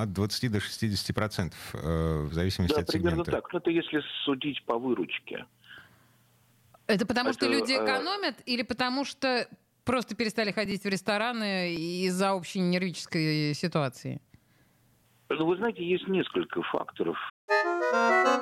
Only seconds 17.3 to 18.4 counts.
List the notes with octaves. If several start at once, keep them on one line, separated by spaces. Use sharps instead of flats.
G#4 D#5 G#5 A5
F4
B4 D#5
A#3 A#4 C5 F5
F#4 E5
B3 C#4 C5 E6 F#6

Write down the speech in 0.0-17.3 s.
от 20 до 60 процентов, э, в зависимости Да, от примерно сегмента. так. Ну, это если судить по выручке. Это потому, что Это, люди э, экономят или потому, что просто перестали ходить в рестораны из-за общей нервической ситуации? Ну, вы знаете, есть несколько факторов,